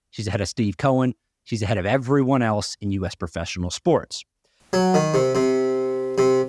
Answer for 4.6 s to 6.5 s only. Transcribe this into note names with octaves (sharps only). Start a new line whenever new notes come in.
F#3
D#3
C3
C3
C3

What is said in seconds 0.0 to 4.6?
She's ahead of Steve Cohen. She's ahead of everyone else in U.S. professional sports.